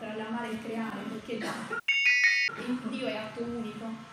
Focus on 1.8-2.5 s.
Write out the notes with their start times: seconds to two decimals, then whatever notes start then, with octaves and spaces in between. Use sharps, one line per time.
1.88 C#7 F7
2.06 B6 D#7
2.24 A#6 C#7